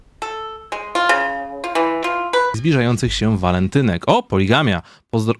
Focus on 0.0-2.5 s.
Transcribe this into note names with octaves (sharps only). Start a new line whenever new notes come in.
A4
G#3
F4
C#3
F4
E3
F4
B4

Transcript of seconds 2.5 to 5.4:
zbliżających się walentynek. O, poligamia. Pozdro.